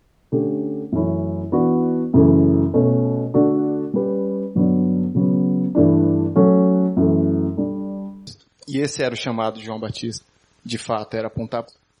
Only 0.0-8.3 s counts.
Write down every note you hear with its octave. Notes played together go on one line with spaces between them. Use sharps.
D3 A3 C#4 G4
F#2 E3 A3 C#4 E4
E3 B3 D4 F#4
F#2 C#3 E3 A3
B2 A3 C#4
D3 A3 D4 F#4 A4
G3 C#4 G4 B4
G2 D3 F#3 B3 D4
C#3 F#3 B3
G2 E3 A3 D4
F#3 A3 C#4 F#4 A4
F#2 E3 A3
G3 D4 A4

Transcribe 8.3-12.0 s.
E esse era o chamado de João Batista. De fato, era apontar,